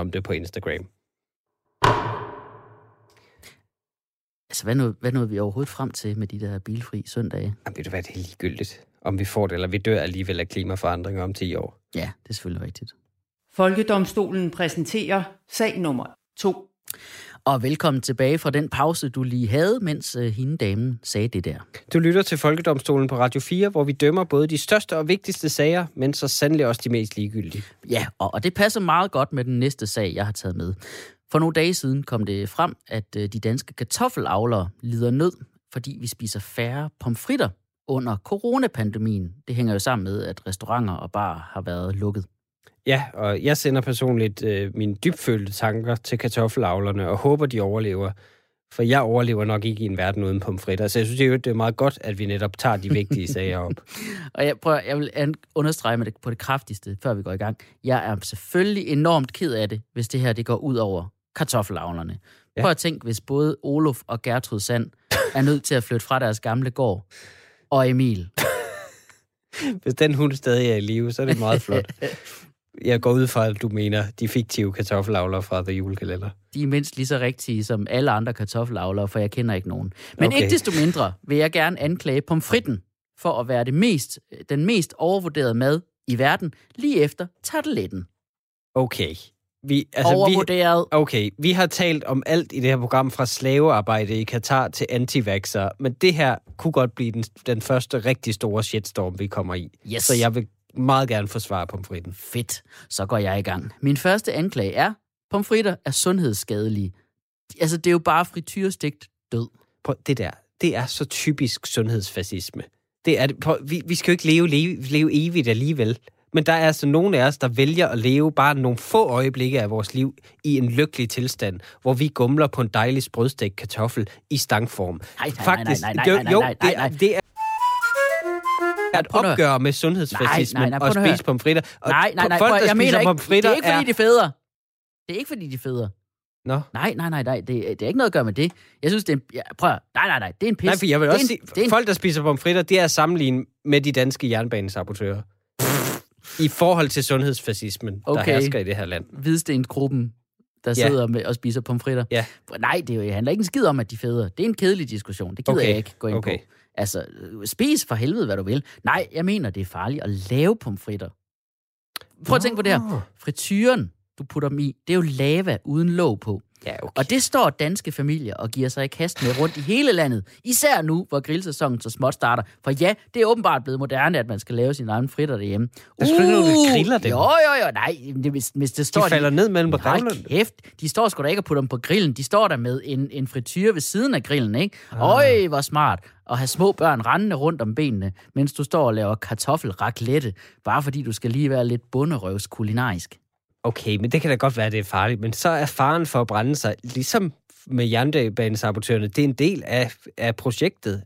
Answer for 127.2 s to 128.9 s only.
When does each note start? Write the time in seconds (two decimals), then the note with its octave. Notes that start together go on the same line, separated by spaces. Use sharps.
127.37 A5
127.59 B5
127.82 F6
127.95 C#5
128.10 E5
128.23 F4
128.44 C6
128.60 F4
128.77 G#4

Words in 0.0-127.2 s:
om det på Instagram. Altså, hvad nåede, hvad nåede vi overhovedet frem til med de der bilfri søndage? Jamen, ved du hvad, det er ligegyldigt, om vi får det, eller vi dør alligevel af klimaforandringer om 10 år. Ja, det er selvfølgelig rigtigt. Folkedomstolen præsenterer sag nummer to. Og velkommen tilbage fra den pause, du lige havde, mens uh, hende damen sagde det der. Du lytter til Folkedomstolen på Radio 4, hvor vi dømmer både de største og vigtigste sager, men så sandelig også de mest ligegyldige. Ja, og, og det passer meget godt med den næste sag, jeg har taget med. For nogle dage siden kom det frem, at uh, de danske kartoffelavlere lider nød, fordi vi spiser færre pomfritter under coronapandemien. Det hænger jo sammen med, at restauranter og bar har været lukket. Ja, og jeg sender personligt øh, mine dybfølte tanker til kartoffelavlerne og håber, de overlever. For jeg overlever nok ikke i en verden uden pomfritter. Så jeg synes det er meget godt, at vi netop tager de vigtige sager op. og jeg, prøver, jeg vil understrege med det på det kraftigste, før vi går i gang. Jeg er selvfølgelig enormt ked af det, hvis det her det går ud over kartoffelavlerne. Ja. Prøv at tænke, hvis både Olof og Gertrud Sand er nødt til at flytte fra deres gamle gård, og Emil. Hvis den hund stadig er i live, så er det meget flot. Jeg går ud fra, at du mener de fiktive kartoffelavlere fra The Julekalender. De er mindst lige så rigtige som alle andre kartoffelavlere, for jeg kender ikke nogen. Men okay. ikke desto mindre vil jeg gerne anklage pomfritten for at være det mest, den mest overvurderede mad i verden, lige efter tarteletten. Okay. Vi, altså, Overvurderet. Vi, okay, vi har talt om alt i det her program, fra slavearbejde i Katar til antivaxer, men det her kunne godt blive den, den første rigtig store shitstorm, vi kommer i. Yes. Så jeg vil meget gerne forsvare pomfritten. Fedt. Så går jeg i gang. Min første anklage er, pomfritter er sundhedsskadelige. Altså, det er jo bare frityrestegt død. Prøv, det der, det er så typisk sundhedsfascisme. Det er. Prøv, vi, vi skal jo ikke leve, leve, leve evigt alligevel. Men der er altså nogle af os, der vælger at leve bare nogle få øjeblikke af vores liv i en lykkelig tilstand, hvor vi gumler på en dejlig sprødstegt kartoffel i stangform. Nej, nej, Faktisk, nej, nej, jo, nej, nej, jo, nej, det nej, er, det er